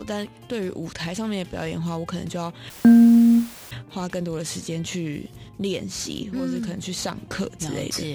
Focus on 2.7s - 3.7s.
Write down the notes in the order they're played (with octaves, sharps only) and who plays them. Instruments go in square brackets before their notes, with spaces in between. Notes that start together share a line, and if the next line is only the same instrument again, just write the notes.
[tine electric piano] A#3